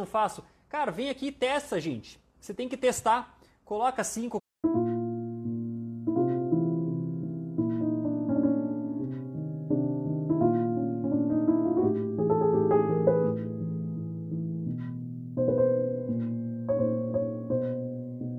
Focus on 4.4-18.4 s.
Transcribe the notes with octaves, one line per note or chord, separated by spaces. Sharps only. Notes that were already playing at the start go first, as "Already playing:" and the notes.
E4
A#2 F4
A#2
E4
C3 F4
E3 E4
C3
E3
A#2 E4
D#4
D4
A#2 C#4
D4
C#4
C3
D#3
C3 D4
D#3
E4
A#2 F4
C#4
C#4
A#2 D4
D#4
E4
F4
F#4
A2 G4
E3 G#4
A4
G#4
A2 G4
G#4
E3 A#4
B4
A2
E3
A2
E3
B2
B2 C5
B4
C5
A#2
C#5
A#2 C5
C#5
B2 C5
B2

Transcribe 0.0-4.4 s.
não faço. Cara, vem aqui e testa, gente. Você tem que testar. Coloca 5,